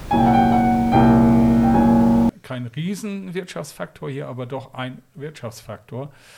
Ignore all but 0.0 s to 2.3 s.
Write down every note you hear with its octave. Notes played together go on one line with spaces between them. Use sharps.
C2 A#2 F#3 G#5
G5
F#5
G5
F#5
C2 A#2 F#3 G5
G5
C2 A#2 F#3 G#5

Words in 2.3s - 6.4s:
kein Riesenwirtschaftsfaktor hier, aber doch ein Wirtschaftsfaktor,